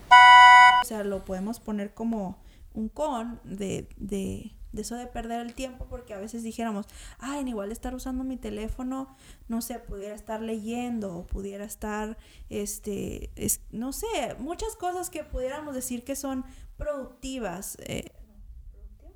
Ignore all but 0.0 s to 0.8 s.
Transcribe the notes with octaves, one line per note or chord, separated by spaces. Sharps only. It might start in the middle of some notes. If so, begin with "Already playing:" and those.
F#5 B5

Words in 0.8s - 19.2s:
sea, lo podemos poner como un con de, de de eso de perder el tiempo, porque a veces dijéramos, ay, igual estar usando mi teléfono, no sé, pudiera estar leyendo o pudiera estar, este, es, no sé, muchas cosas que pudiéramos decir que son productivas. Eh,